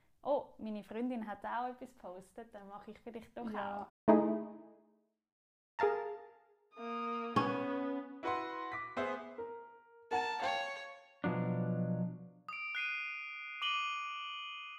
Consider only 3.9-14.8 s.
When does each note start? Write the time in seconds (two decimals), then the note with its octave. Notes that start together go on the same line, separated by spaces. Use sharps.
4.08 A3 D#4 E4 G#4
5.79 G#4 A#4 F5 A5 A#5
6.75 A#3 D#6
7.36 B3 C#4
8.23 E4 F#4 B4 F#5 C6
8.72 D6 B6
8.97 B3 G#4 C5 E5
9.38 A#4
10.11 A#4 F#5 A5
10.42 C#5 F5 G5
11.24 B2 F3 F#3 D4
12.49 D#6 D7
12.75 F#6 C7 D#7
13.62 D6 D#7 F#7 G7